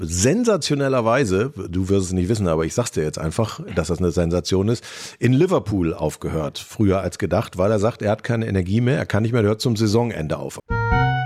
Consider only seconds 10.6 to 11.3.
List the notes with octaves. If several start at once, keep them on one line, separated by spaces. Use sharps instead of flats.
A2 A#4
C3 F#5